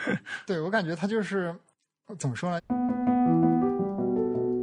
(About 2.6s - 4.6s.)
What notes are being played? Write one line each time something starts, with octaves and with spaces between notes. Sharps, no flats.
B3
B3
B3
E3
B3
G4
G3
B2
A4
B2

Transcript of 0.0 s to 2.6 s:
对我感觉他就是怎么说呢？